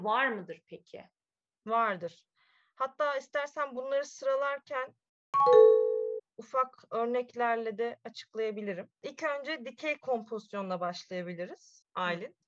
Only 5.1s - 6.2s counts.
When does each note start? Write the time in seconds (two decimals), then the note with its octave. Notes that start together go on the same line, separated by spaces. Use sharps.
5.34 C#6
5.40 G#5
5.46 B4
5.53 A4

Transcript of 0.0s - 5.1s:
var mıdır peki? Vardır. Hatta istersen bunları sıralarken